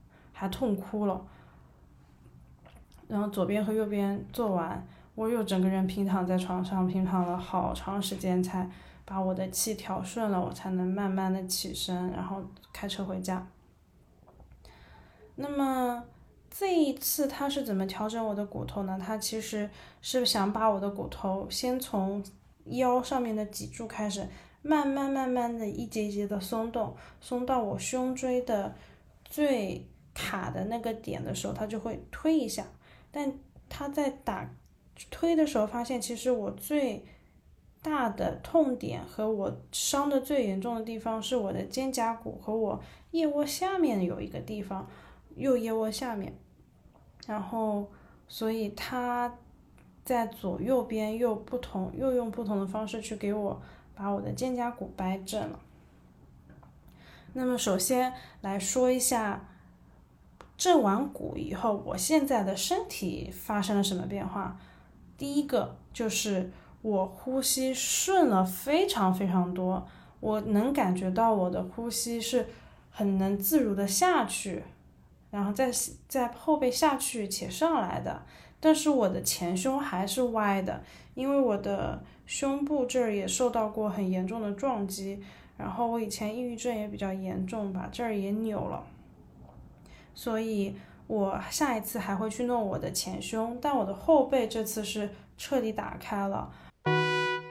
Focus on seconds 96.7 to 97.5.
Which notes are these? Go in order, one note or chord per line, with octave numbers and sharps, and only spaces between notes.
D#3 F#4 B4